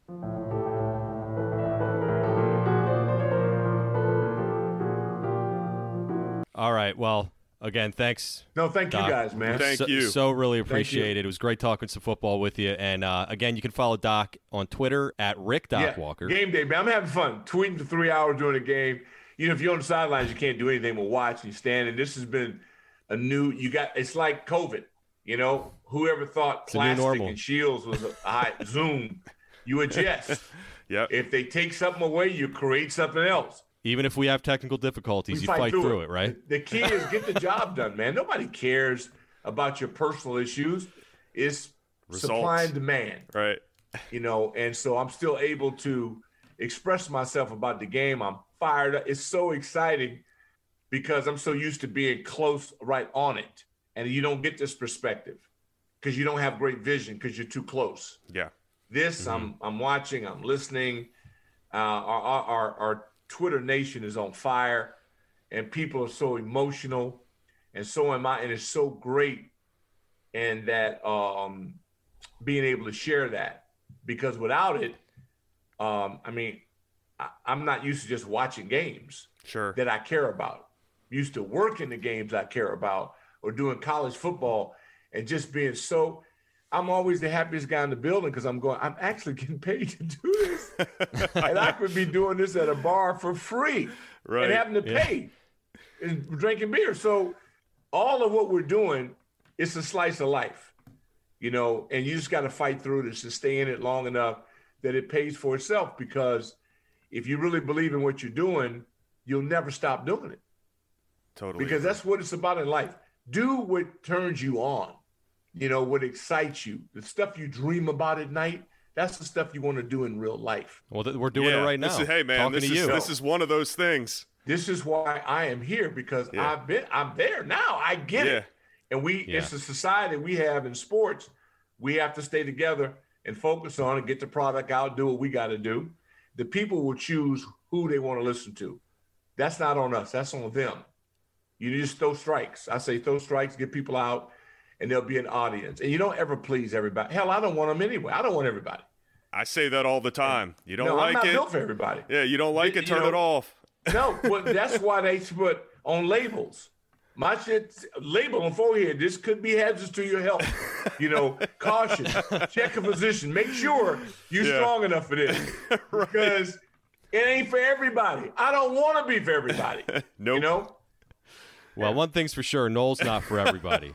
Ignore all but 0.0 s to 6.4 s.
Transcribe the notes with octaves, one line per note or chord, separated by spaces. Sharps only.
F3
A2
A2
A2 G4 A4
A2
A2
A2
A2
A2
E3 A4 B4
A2
D5 E5
A2
E3 A4 B4
E3
G#4 A#4
A2
F3 G4 A4
A#2
F3
A#2 F#4 G#4
A#2
C5 D5
A#2
F3 C5
F3 C#5
A#4 C5
A#2
F3
A#2
A#2
F3 A4 B4
A#2
A#2
F3 G4 A4
F3
F3
A#2 F#4 G#4
F3
A#2
A#2 F4 G4
F3
F3
A#2
F3
F3
A#2 E4 F#4
F3